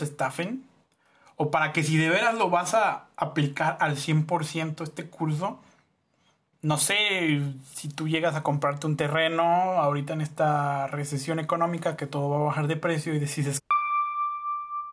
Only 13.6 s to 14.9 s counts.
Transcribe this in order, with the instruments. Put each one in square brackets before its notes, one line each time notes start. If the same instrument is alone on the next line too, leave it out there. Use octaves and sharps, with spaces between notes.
[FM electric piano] D6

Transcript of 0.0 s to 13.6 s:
estafen. O para que si de veras lo vas a aplicar al 100% este curso. No sé si tú llegas a comprarte un terreno ahorita en esta recesión económica que todo va a bajar de precio y decides